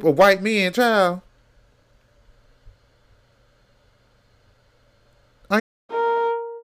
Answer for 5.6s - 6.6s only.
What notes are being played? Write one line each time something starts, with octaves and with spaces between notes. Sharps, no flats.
A#4